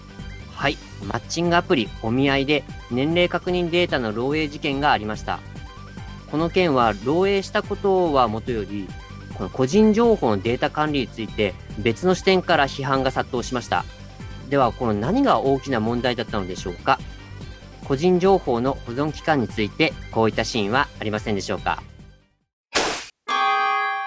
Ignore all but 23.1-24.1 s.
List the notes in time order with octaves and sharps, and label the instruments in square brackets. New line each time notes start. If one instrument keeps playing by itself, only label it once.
[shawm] G#4 [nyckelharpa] G5 [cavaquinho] C#6 D6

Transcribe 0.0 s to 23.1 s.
はい。マッチングアプリお見合いで年齢確認データの漏洩事件がありました。この件は漏洩したことはもとよりこの個人情報のデータ管理について別の視点から批判が殺到しました。ではこの何が大きな問題だったのでしょうか？個人情報の保存期間についてこういったシーンはありませんでしょうか？